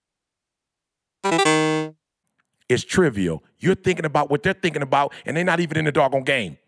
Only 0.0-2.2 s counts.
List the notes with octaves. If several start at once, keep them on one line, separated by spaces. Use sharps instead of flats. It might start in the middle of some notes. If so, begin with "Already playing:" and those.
G3
E3
G4
D#3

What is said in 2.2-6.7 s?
It's trivial. You're thinking about what they're thinking about, and they're not even in the doggone game.